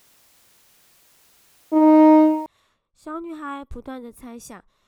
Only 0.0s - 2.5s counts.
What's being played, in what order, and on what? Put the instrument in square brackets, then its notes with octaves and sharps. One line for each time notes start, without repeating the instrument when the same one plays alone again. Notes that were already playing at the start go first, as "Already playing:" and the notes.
[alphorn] D#4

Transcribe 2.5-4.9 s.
小女孩不断的猜想，